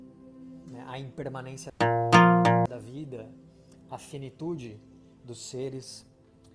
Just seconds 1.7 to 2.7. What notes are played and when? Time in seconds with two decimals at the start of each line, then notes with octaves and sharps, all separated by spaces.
1.80 A#2
2.12 F3 A#3 F4
2.45 A#2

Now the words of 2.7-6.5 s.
da vida, a finitude dos seres.